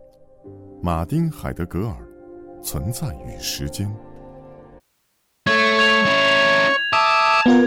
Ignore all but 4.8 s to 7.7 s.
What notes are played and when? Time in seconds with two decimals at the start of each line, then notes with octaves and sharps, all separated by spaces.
5.47 A3 C#5 G#6
5.79 G#6 F7
6.05 C#4 E4
6.93 E5 A5 D6 D#6
7.46 B3 F4 A#4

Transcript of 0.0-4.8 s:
马丁·海德格尔，《存在与时间》。